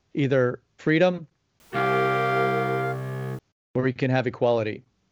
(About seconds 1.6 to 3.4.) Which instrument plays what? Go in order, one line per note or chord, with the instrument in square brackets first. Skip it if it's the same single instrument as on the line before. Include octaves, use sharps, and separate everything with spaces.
[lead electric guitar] C2 [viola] G4 A#4 [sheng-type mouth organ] F5